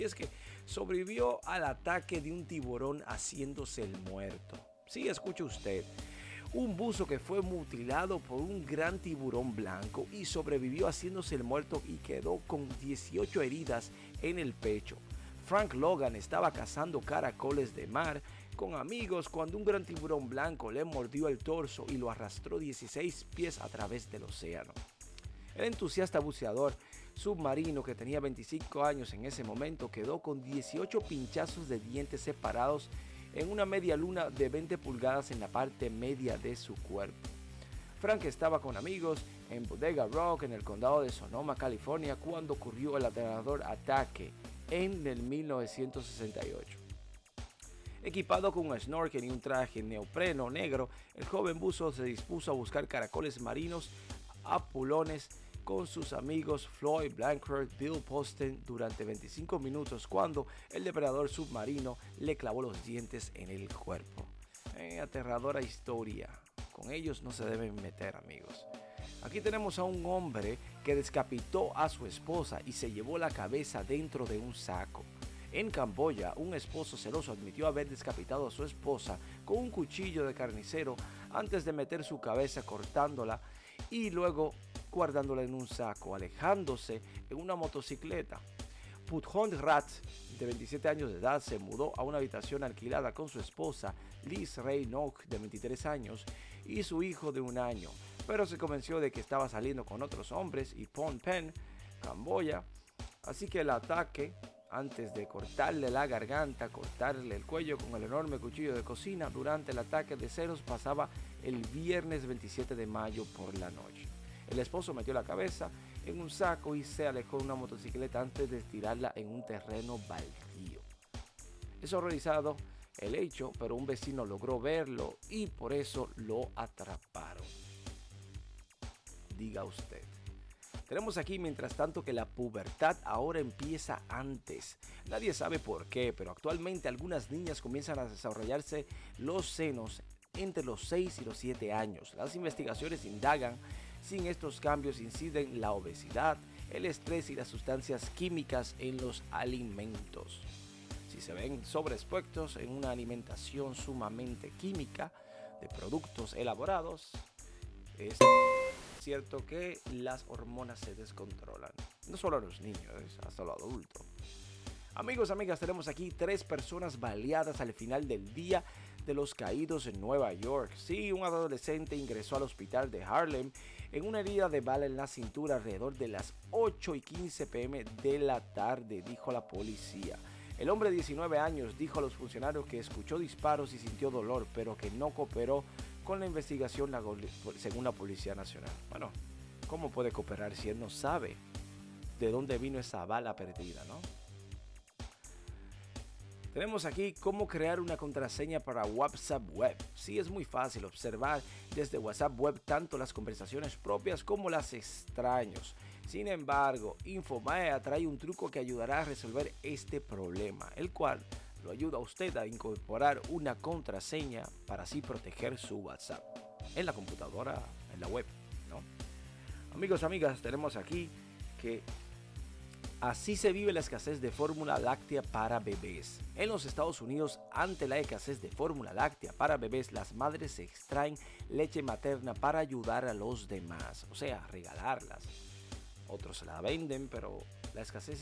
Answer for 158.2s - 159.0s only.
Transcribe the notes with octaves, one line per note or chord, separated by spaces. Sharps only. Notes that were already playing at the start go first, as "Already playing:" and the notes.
C5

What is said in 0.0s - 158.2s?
es que sobrevivió al ataque de un tiburón haciéndose el muerto. Sí, escuche usted un buzo que fue mutilado por un gran tiburón blanco y sobrevivió haciéndose el muerto y quedó con 18 heridas en el pecho. Frank Logan estaba cazando caracoles de mar con amigos cuando un gran tiburón blanco le mordió el torso y lo arrastró 16 pies a través del océano. El entusiasta buceador submarino que tenía 25 años en ese momento quedó con 18 pinchazos de dientes separados en una media luna de 20 pulgadas en la parte media de su cuerpo. Frank estaba con amigos en Bodega Rock en el condado de Sonoma, California, cuando ocurrió el aterrador ataque en el 1968. Equipado con un snorkel y un traje neopreno negro, el joven buzo se dispuso a buscar caracoles marinos, apulones, con sus amigos Floyd Blanchard, Bill Posten durante 25 minutos cuando el depredador submarino le clavó los dientes en el cuerpo. Eh, aterradora historia. Con ellos no se deben meter amigos. Aquí tenemos a un hombre que descapitó a su esposa y se llevó la cabeza dentro de un saco. En Camboya, un esposo celoso admitió haber descapitado a su esposa con un cuchillo de carnicero antes de meter su cabeza cortándola y luego guardándola en un saco, alejándose en una motocicleta. Puthond Rat, de 27 años de edad, se mudó a una habitación alquilada con su esposa, Liz Ray de 23 años, y su hijo de un año, pero se convenció de que estaba saliendo con otros hombres y Phnom Penh, Camboya, así que el ataque, antes de cortarle la garganta, cortarle el cuello con el enorme cuchillo de cocina, durante el ataque de ceros pasaba el viernes 27 de mayo por la noche. El esposo metió la cabeza en un saco y se alejó en una motocicleta antes de tirarla en un terreno baldío. Es horrorizado el hecho, pero un vecino logró verlo y por eso lo atraparon. Diga usted. Tenemos aquí, mientras tanto, que la pubertad ahora empieza antes. Nadie sabe por qué, pero actualmente algunas niñas comienzan a desarrollarse los senos entre los 6 y los 7 años. Las investigaciones indagan sin estos cambios inciden la obesidad, el estrés y las sustancias químicas en los alimentos. Si se ven sobreexpuestos en una alimentación sumamente química de productos elaborados, es